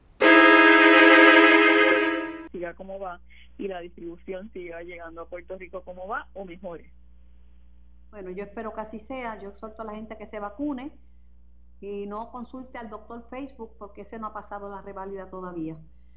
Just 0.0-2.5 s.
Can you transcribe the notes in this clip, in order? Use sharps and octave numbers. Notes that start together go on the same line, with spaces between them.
D#4 E4 G#4 C5